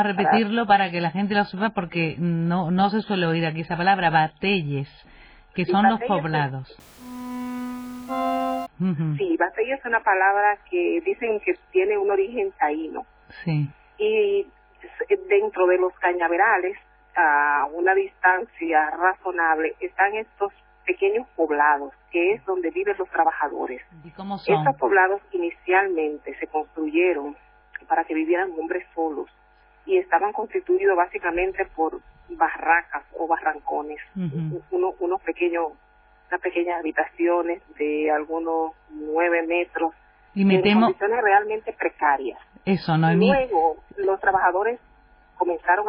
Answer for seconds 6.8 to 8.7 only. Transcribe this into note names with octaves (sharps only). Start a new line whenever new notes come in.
B3
C4 F5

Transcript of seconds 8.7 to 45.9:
Sí, batelles es una palabra que dicen que tiene un origen taíno. Sí. Y dentro de los cañaverales a una distancia razonable están estos pequeños poblados, que es donde viven los trabajadores. ¿Y cómo son? Estos poblados inicialmente se construyeron para que vivieran hombres solos y estaban constituidos básicamente por barracas o barrancones, unos pequeños, unas pequeñas habitaciones de algunos nueve metros, y en condiciones realmente precarias. Eso, no Luego, los trabajadores comenzaron